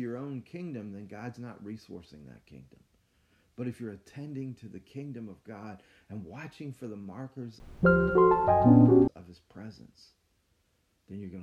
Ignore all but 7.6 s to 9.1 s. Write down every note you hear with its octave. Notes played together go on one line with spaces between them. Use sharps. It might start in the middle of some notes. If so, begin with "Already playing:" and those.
D2 F3 G4 C5 F6
F#4 A4 C6
A5
F#2 D#5 G5 G#5
A#2 B3 C#4 D4
C#4 F#4 G4